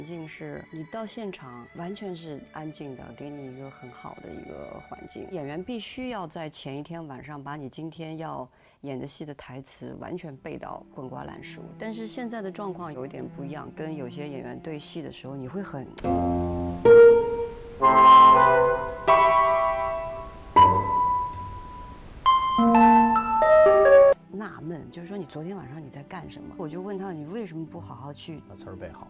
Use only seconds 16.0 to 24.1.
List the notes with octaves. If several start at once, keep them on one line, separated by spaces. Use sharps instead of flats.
F2
A#4
A2 C3 E5 C6
C3 B4
G4 E5 B5 C#6
B5
C6
A#3
A5
E6
D#5
G4
C#5